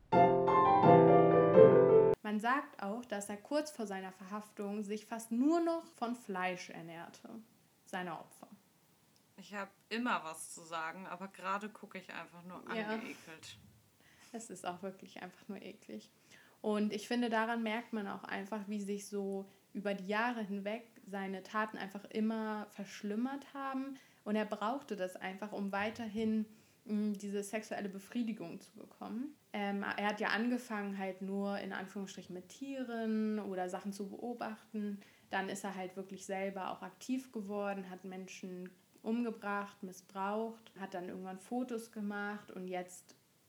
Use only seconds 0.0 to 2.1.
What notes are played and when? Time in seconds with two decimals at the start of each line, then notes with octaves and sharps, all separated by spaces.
0.12 C3 F3 F5 A5
0.47 A5 C6
0.65 G5 B5
0.82 C3 E3 F5 A5
1.07 D5 F5
1.31 B4 D5
1.54 F3 A4 C5
1.58 C3
1.72 B4
1.89 A4